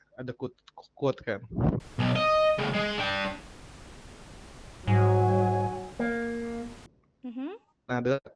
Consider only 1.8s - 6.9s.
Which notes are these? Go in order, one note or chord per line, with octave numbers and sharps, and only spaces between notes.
B1
D#5
A2 C#3
G#3
D4 G5
G#2 F#3 G#5
A#3